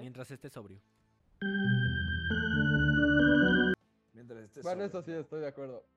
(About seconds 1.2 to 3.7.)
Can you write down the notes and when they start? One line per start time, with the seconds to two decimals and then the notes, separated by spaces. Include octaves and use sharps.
1.42 G3 G6
1.64 B2
1.86 E2
2.08 E2
2.30 A3 F#6
2.53 D3
2.75 D2
2.97 D4
3.19 B3 G6
3.35 F#6
3.42 F#3
3.48 G6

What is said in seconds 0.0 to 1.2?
Mientras esté sobrio.